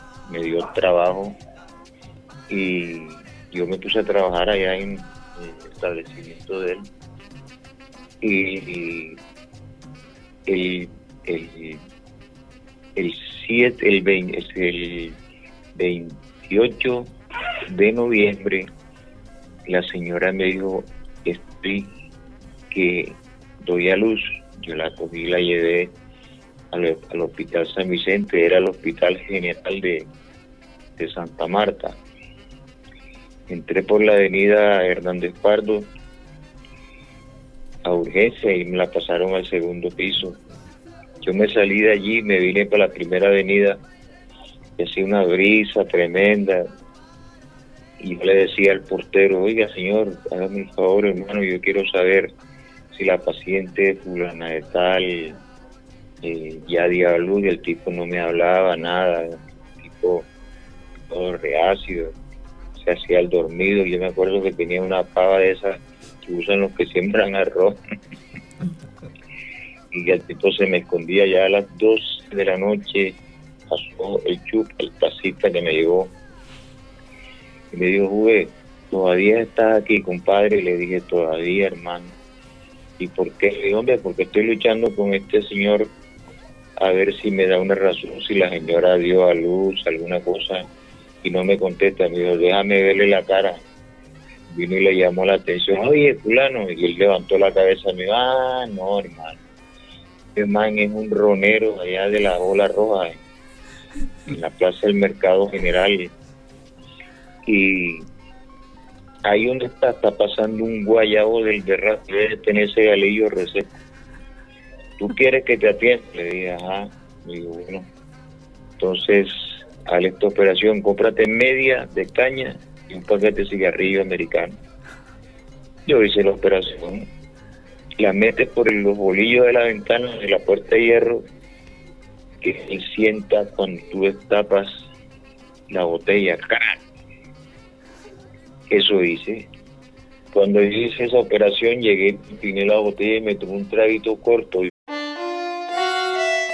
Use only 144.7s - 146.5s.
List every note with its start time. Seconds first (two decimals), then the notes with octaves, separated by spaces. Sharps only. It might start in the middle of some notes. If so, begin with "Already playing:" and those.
144.89 D4
145.18 F4
145.71 F#4 F5
146.17 E5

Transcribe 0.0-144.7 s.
me dio trabajo y yo me puse a trabajar allá en, el establecimiento de él y, el, el, el 7, el, 20, el 28 de noviembre la señora me dijo estoy que doy a luz, yo la cogí y la llevé al, hospital San Vicente, era el hospital general de, de Santa Marta. Entré por la avenida Hernández Pardo a urgencia y me la pasaron al segundo piso. Yo me salí de allí, me vine para la primera avenida y hacía una brisa tremenda. Y yo le decía al portero, oiga señor, hágame un favor hermano, yo quiero saber si la paciente fulana de tal eh, ya dio y el tipo no me hablaba nada, el tipo todo reácido, se hacía el dormido. Yo me acuerdo que tenía una pava de esas que usan los que siembran arroz. tipo se me escondía ya a las dos de la noche, pasó el chup, el tacita que me llegó. Y me dijo, Juve, todavía estás aquí, compadre. Y le dije, todavía, hermano ¿Y por qué? hombre, porque estoy luchando con este señor a ver si me da una razón, si la señora dio a luz alguna cosa y no me contesta. Me dijo, déjame verle la cara. Vino y le llamó la atención, oye, fulano, y él levantó la cabeza me dijo, ah, no, hermano. Man es un ronero allá de la Ola Roja, en la Plaza del Mercado General. Y ahí donde está, está pasando un guayabo del derrame, debe tener ese galillo reseco. ¿Tú quieres que te atienda? Le dije, ajá. digo, bueno. Entonces, a esta operación, cómprate media de caña y un paquete de cigarrillo americano. Yo hice la operación. La metes por los bolillos de la ventana de la puerta de hierro que él sienta cuando tú destapas la botella. ¡crack! Eso hice. Cuando hice esa operación llegué, tiene la botella y me tomé un traguito corto y